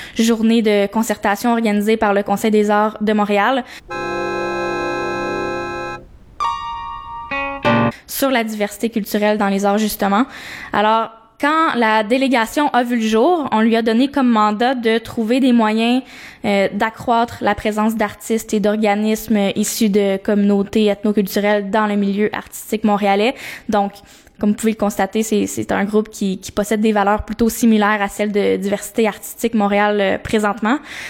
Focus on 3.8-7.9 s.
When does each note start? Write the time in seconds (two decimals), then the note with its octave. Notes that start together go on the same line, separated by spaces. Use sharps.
3.90 G2 C3 F4 C5 G#5 E6
6.40 A#5 C#6 D6
7.31 C#4
7.65 A#2 C#3 A#3 D4 G4 C5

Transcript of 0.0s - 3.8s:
journée de concertation organisée par le Conseil des arts de Montréal